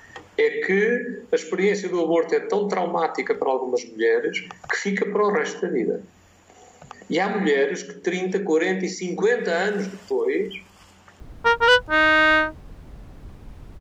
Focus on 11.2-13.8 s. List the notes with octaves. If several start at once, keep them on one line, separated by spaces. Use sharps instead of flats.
A#4
A#4
B4
D#4